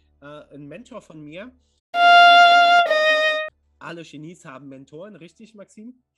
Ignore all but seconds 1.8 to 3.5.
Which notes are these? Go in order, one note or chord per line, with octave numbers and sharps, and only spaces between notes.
F5
D#5